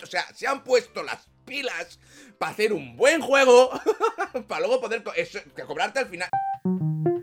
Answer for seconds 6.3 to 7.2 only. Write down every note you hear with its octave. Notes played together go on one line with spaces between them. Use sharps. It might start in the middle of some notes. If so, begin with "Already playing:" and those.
G5
F#3
D#3
F4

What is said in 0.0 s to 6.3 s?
O sea, se han puesto las pilas para hacer un buen juego para luego poder cobrarte al final.